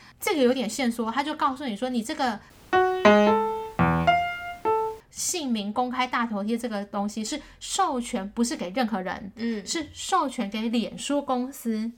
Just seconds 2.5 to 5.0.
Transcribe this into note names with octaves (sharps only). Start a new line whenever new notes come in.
F#4
G#3
A4
E2
F5
A4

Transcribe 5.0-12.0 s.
姓名公开大头贴这个东西是授权，不是给任何人，嗯，是授权给脸书公司，